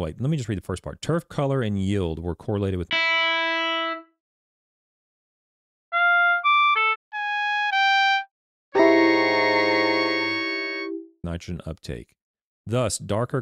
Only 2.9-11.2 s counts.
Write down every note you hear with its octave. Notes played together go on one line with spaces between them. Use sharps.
E4
F5
D6
A4
G#5
G5
G#2 D#4 E4 G4 C#5 A#5 C#6 C7